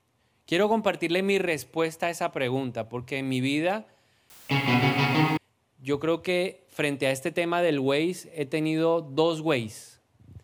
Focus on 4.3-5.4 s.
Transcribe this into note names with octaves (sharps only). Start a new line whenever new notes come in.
C#3
B2
C#3
C#3
D#3